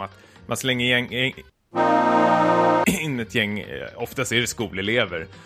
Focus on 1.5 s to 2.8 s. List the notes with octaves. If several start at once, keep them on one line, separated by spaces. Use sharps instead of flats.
A#2 F3 C4 D#4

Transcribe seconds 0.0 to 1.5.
Att man slänger gäng,